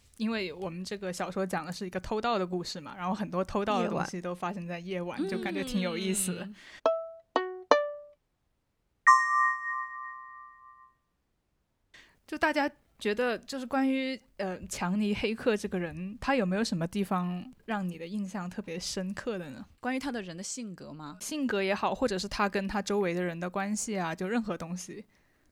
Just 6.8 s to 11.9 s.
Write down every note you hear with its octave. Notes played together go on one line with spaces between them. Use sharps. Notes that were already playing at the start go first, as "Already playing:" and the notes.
E5
F#4
D5
C6 D6 A#6